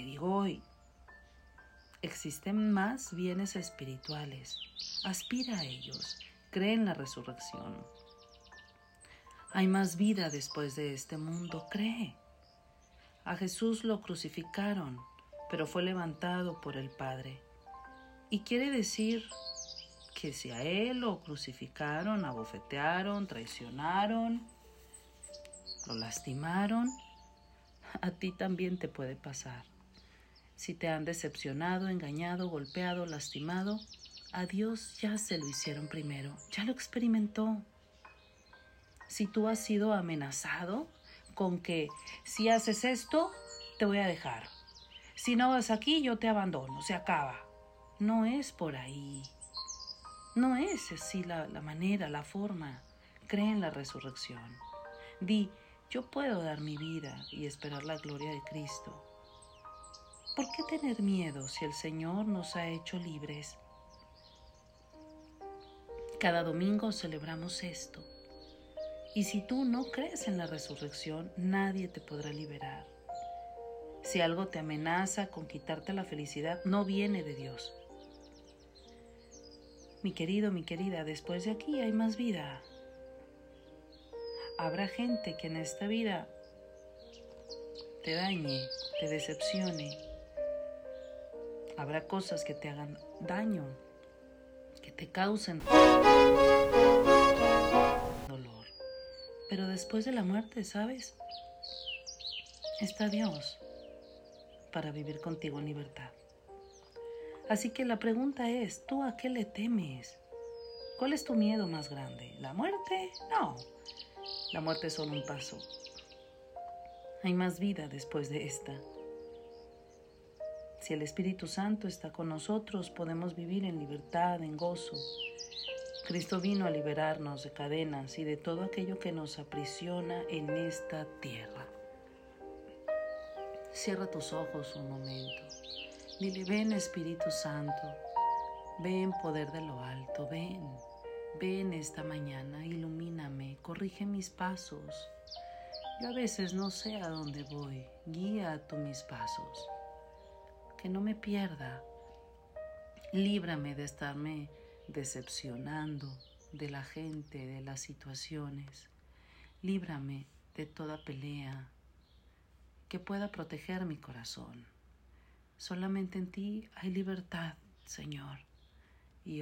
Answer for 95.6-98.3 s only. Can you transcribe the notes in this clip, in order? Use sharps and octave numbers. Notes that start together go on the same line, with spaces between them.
B3 D#4 F#4 C#5
C#4 G#4 B4
C#4 G#4 C#5
A#3 C#4 G#4 B4
C#4 F4 G#4 C#5
A#3 D#4 G#4 C#5
B3 F4 G#4